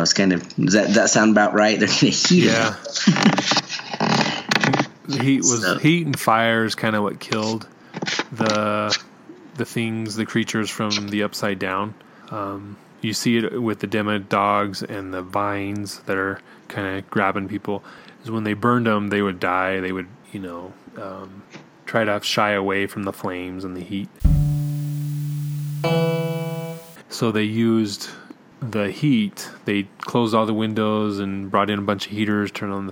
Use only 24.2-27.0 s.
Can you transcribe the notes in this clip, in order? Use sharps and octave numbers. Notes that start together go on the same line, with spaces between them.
D3
E3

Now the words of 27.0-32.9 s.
So they used the heat. They closed all the windows and brought in a bunch of heaters, turned on the